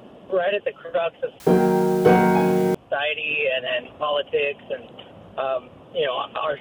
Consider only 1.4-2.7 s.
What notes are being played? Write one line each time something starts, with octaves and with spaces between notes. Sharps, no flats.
D#3 F#3 A#3 G5
D#3 F#3 A#3 F#5
G#5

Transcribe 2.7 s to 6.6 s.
society and, and politics and, um, you know, our